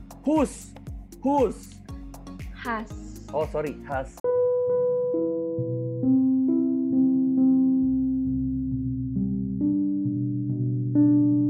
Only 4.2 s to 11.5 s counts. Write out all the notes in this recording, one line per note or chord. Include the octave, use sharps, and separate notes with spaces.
B4
B4
E4
B2
C4
E4
C4
C4
C2
C2
B2
G3
D4
B2
B2
D4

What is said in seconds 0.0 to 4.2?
Hus Hus Khas. oh sorry Has.